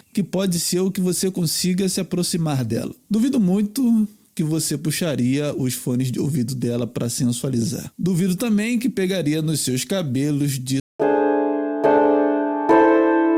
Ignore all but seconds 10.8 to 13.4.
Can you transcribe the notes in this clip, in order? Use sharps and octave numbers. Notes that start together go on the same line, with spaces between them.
A3 D4 G#4 C5
A3 D4 G#4 C5
E4 A4 C5 E5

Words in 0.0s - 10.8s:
que pode ser o que você consiga se aproximar dela. Duvido muito que você puxaria os fones de ouvido dela para sensualizar. Duvido também que pegaria nos seus cabelos de